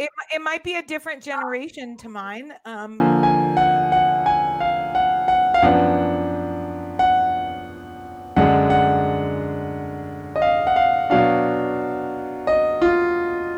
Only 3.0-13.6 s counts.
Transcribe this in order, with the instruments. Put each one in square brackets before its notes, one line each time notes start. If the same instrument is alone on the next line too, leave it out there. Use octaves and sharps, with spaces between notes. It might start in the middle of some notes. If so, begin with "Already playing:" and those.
Already playing: [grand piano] D3 F3 A#3 G#5
G#5
F#5
F#5
G#5
F5
F#5
F#5
F5
F#2 F3 B3 D4 F#5
F#5
F#2 D3 G#3 D4 F#5
F#5
D#5
F5
F#5
F5
B2 F#3 D4 F5
D#5
F4